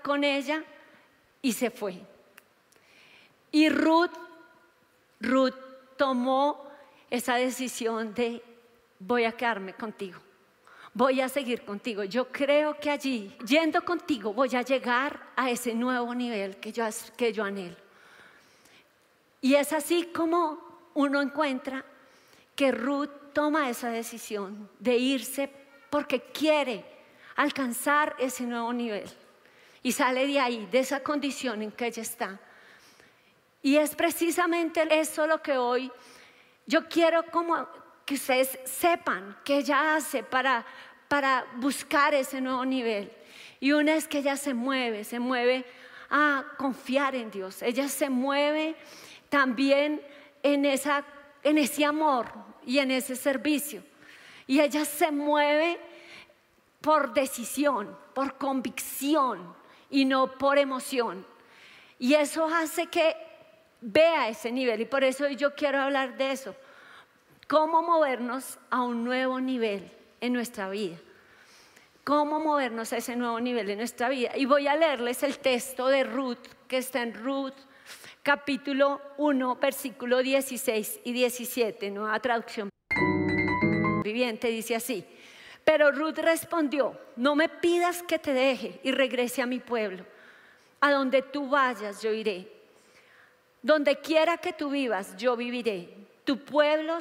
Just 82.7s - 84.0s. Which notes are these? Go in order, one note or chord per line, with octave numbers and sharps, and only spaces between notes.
C7
G2 D#3 F#3 B5 B6
B6
C7
B5 B6
A2 E3 G#3 C7
B6
C6 C7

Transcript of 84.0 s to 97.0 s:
viviente, dice así. Pero Ruth respondió, no me pidas que te deje y regrese a mi pueblo. A donde tú vayas, yo iré. Donde quiera que tú vivas, yo viviré. Tu pueblo